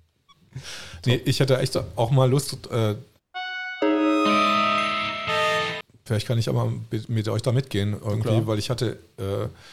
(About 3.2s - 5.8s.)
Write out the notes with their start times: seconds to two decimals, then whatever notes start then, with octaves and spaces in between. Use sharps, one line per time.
3.35 F#5
3.82 D#4 G#4 C#5 E5 D#6
4.26 G#3 D#4 D5
4.78 C7
5.28 E3 G4 A4 D#5